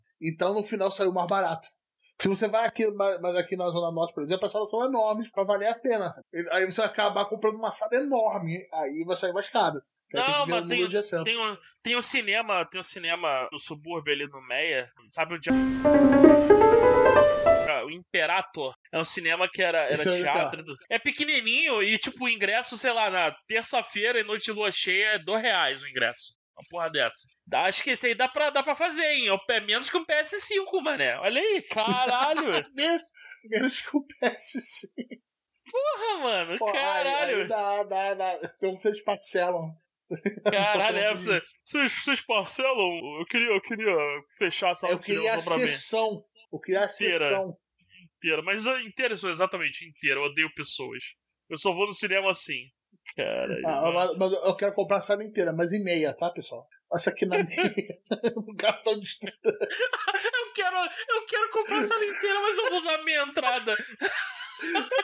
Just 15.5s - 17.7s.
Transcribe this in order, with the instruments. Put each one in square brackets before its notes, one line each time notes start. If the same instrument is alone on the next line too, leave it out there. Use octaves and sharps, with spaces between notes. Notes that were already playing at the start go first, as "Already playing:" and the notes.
Already playing: [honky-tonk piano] C4
D4
C#4
C4
C#4
D#4
D4
G#4
A4
A#4
B4
B4
C5
D5
E5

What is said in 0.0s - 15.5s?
Então no final saiu mais barato. Se você vai aqui, ma- mas aqui na Zona Norte, por exemplo, as salas são enormes pra valer a pena. Aí você vai acabar comprando uma sala enorme, aí vai sair mais caro. Não, mas tem, tem, um, tem um cinema, tem um cinema no subúrbio ali no Meia, sabe onde